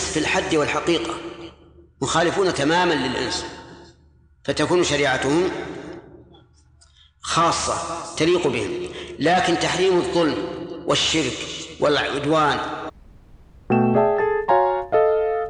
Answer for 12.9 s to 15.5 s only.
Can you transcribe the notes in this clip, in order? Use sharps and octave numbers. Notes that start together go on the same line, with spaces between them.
B2 A3 G5 E7
G#4 D5 E5 G5 A5
G#4 A4 A5 A6
F#4 C#5 F5 G#5 A#5 C6
A4 D#5 F5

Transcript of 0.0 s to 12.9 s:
في الحد والحقيقة. مخالفون تماما للإنس. فتكون شريعتهم خاصة تليق بهم. لكن تحريم الظلم والشرك والعدوان